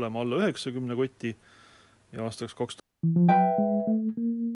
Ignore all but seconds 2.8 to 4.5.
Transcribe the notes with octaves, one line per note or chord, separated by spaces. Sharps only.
E3
F3
F#3 B4 E5 G5
G#3
A3
A#3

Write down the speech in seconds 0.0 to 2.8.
olema alla üheksakümne koti ja aastaks kaks